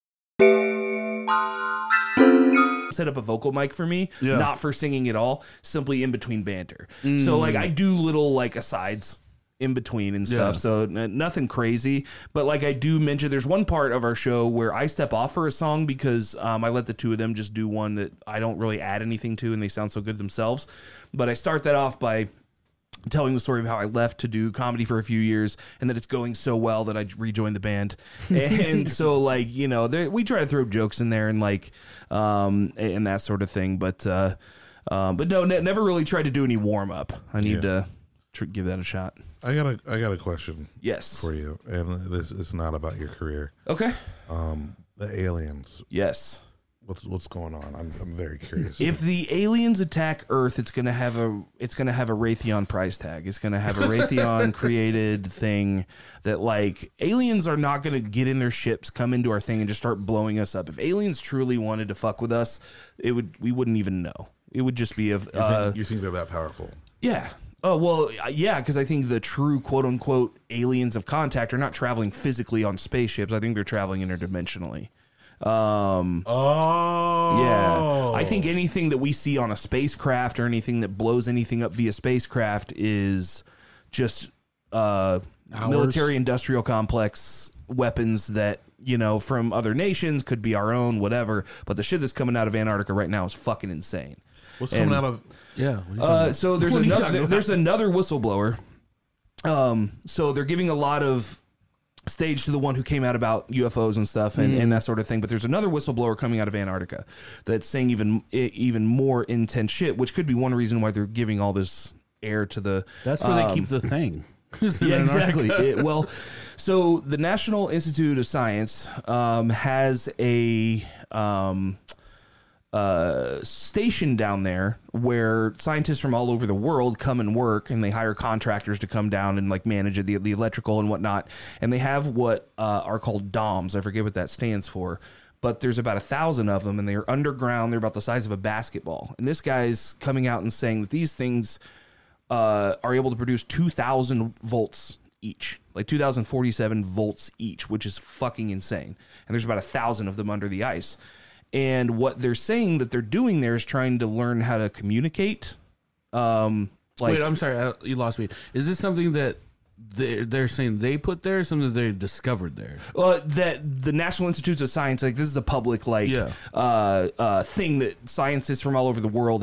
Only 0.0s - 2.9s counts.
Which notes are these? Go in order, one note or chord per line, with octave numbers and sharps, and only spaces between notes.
A3 G4 B4 E5 C#7 D7
A5 C6 D#6 F6 F#6
E6 F6 G6 A6 B6 E7
C4 C#4 F4 A4 C5
D#6 F6 C#7 D#7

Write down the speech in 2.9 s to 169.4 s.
set up a vocal mic for me, Yeah. not for singing at all, simply in between banter. So, like, I do little, like, asides in between and stuff. Yeah. So, n- nothing crazy. But, like, I do mention there's one part of our show where I step off for a song because um, I let the two of them just do one that I don't really add anything to and they sound so good themselves. But I start that off by telling the story of how I left to do comedy for a few years and that it's going so well that I rejoined the band. And so like, you know, there, we try to throw jokes in there and like um and that sort of thing, but uh um but no, ne- never really tried to do any warm up. I need Yeah. to tr- give that a shot. I got a I got a question Yes. for you, and this is not about your career. Okay. Um, The aliens. Yes. What's what's going on? I'm I'm very curious. If the aliens attack Earth, it's gonna have a it's gonna have a Raytheon price tag. It's gonna have a Raytheon created thing that like aliens are not gonna get in their ships, come into our thing, and just start blowing us up. If aliens truly wanted to fuck with us, it would we wouldn't even know. It would just be of you, uh, think, you think they're that powerful? yeah. Oh well, uh, yeah, because I think the true quote unquote aliens of contact are not traveling physically on spaceships. I think they're traveling interdimensionally. Um, Oh, yeah. I think anything that we see on a spacecraft or anything that blows anything up via spacecraft is just uh, military industrial complex weapons that you know from other nations could be our own, whatever. But the shit that's coming out of Antarctica right now is fucking insane. What's And- coming out of? Yeah. what are you Uh, about? so there's What are you another talking there- about? there's another whistleblower. Um, so they're giving a lot of stage to the one who came out about UFOs and stuff and, Mm. and that sort of thing. But there's another whistleblower coming out of Antarctica that's saying even even more intense shit, which could be one reason why they're giving all this air to the. That's where they um, keep the thing. Yeah, exactly. It- well, so the National Institute of Science um, has a um, uh, station down there where scientists from all over the world come and work, and they hire contractors to come down and like manage the, the electrical and whatnot. And they have what uh, are called DOMs. I forget what that stands for. But there's about a thousand of them, and they're underground. They're about the size of a basketball. And this guy's coming out and saying that these things uh, are able to produce 2,000 volts each, like 2,047 volts each, which is fucking insane. And there's about a thousand of them under the ice. And what they're saying that they're doing there is trying to learn how to communicate. Um, like, Wait, I'm sorry, I, you lost me. Is this something that they're, they're saying they put there, or something that they discovered there? uh, that the National Institutes of Science, like this is a public like Yeah. uh, uh, thing that scientists from all over the world